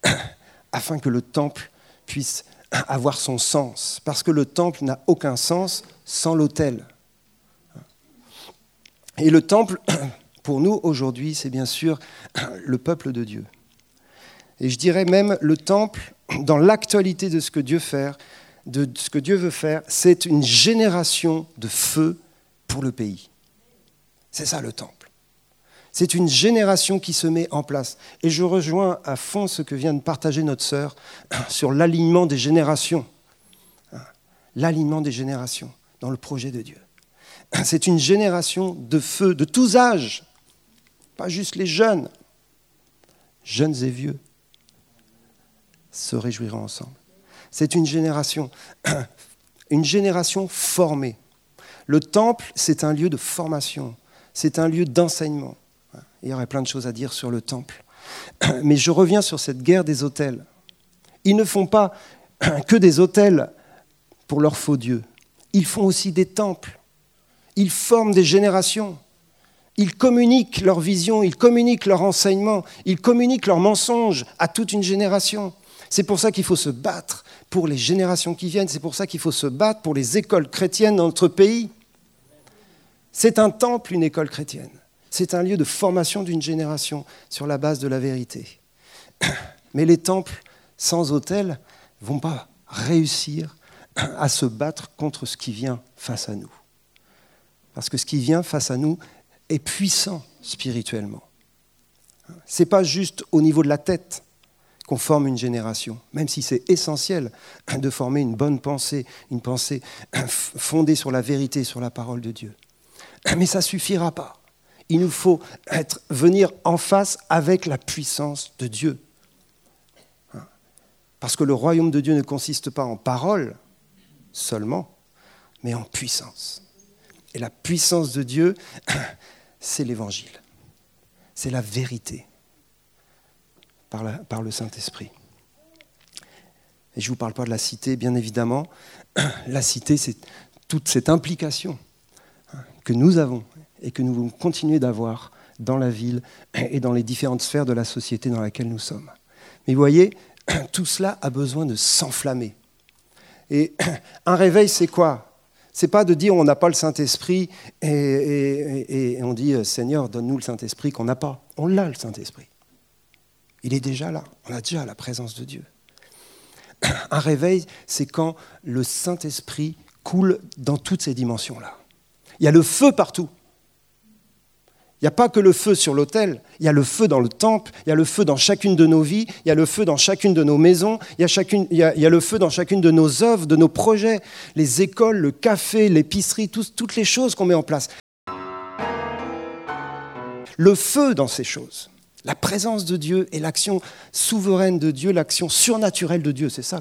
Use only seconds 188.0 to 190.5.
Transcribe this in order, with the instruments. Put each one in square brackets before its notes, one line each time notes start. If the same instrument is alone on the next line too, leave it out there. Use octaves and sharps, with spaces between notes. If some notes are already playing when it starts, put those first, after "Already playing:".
[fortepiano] F#2 E6
E2 D3 A#3 D#5 G#5 A#5
E3 C4
C#2 A4 F#5 C6
B2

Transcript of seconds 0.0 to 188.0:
afin que le temple puisse avoir son sens, parce que le temple n'a aucun sens sans l'autel. Et le temple pour nous aujourd'hui, c'est bien sûr le peuple de Dieu. Et je dirais même le temple, dans l'actualité de ce que Dieu fait, de ce que Dieu veut faire, c'est une génération de feu pour le pays. C'est ça le temple. C'est une génération qui se met en place. Et je rejoins à fond ce que vient de partager notre sœur sur l'alignement des générations. L'alignement des générations dans le projet de Dieu. C'est une génération de feu de tous âges pas juste les jeunes, jeunes et vieux, se réjouiront ensemble. C'est une génération, une génération formée. Le temple, c'est un lieu de formation, c'est un lieu d'enseignement. Il y aurait plein de choses à dire sur le temple. Mais je reviens sur cette guerre des hôtels. Ils ne font pas que des hôtels pour leurs faux dieux. Ils font aussi des temples. Ils forment des générations. Ils communiquent leur vision, ils communiquent leur enseignement, ils communiquent leurs mensonges à toute une génération. C'est pour ça qu'il faut se battre pour les générations qui viennent, c'est pour ça qu'il faut se battre pour les écoles chrétiennes dans notre pays. C'est un temple, une école chrétienne. C'est un lieu de formation d'une génération sur la base de la vérité. Mais les temples sans autel ne vont pas réussir à se battre contre ce qui vient face à nous. Parce que ce qui vient face à nous est puissant spirituellement. Ce n'est pas juste au niveau de la tête qu'on forme une génération, même si c'est essentiel de former une bonne pensée, une pensée fondée sur la vérité, sur la parole de Dieu. Mais ça ne suffira pas. Il nous faut être, venir en face avec la puissance de Dieu. Parce que le royaume de Dieu ne consiste pas en parole seulement, mais en puissance. Et la puissance de Dieu, c'est l'évangile. C'est la vérité par, le Saint-Esprit. Et je ne vous parle pas de la cité, bien évidemment. La cité, c'est toute cette implication hein, que nous avons et que nous voulons continuer d'avoir dans la ville et dans les différentes sphères de la société dans laquelle nous sommes. Mais vous voyez, tout cela a besoin de s'enflammer. Et un réveil, c'est quoi? C'est pas de dire on n'a pas le Saint-Esprit et, on dit Seigneur, donne-nous le Saint-Esprit qu'on n'a pas. On l'a le Saint-Esprit. Il est déjà là. On a déjà la présence de Dieu. Un réveil, c'est quand le Saint-Esprit coule dans toutes ces dimensions-là. Il y a le feu partout. Il n'y a pas que le feu sur l'autel, il y a le feu dans le temple, il y a le feu dans chacune de nos vies, il y a le feu dans chacune de nos maisons, il y a, y a, le feu dans chacune de nos œuvres, de nos projets, les écoles, le café, l'épicerie, toutes les choses qu'on met en place.